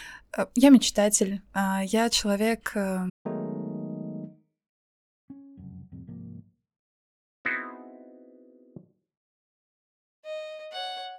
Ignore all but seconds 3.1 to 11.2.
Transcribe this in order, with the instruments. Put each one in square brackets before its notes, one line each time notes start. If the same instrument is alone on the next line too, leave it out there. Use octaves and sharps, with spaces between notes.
[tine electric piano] D#3 F#3 G#3 A3 B3 D#4
[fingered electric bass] C#4
F1 C#2 F#2
C2 F2 A2 C3
C2 G#2 F3 A#3
[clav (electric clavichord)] B3 C4 D#4 E4 F#4 G#4
[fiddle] D#5
C#5 F#5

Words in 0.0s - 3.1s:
Я мечтатель, а, я человек